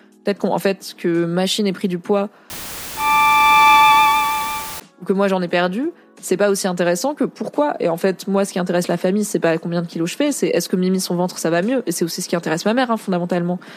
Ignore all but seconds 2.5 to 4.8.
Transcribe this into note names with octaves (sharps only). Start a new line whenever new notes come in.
A5 D6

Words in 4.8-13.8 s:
ou que moi j'en ai perdu, c'est pas aussi intéressant que pourquoi? Et en fait, moi, ce qui intéresse la famille, c'est pas combien de kilos je fais, c'est est-ce que Mimi son ventre ça va mieux? Et c'est aussi ce qui intéresse ma mère, hein, fondamentalement.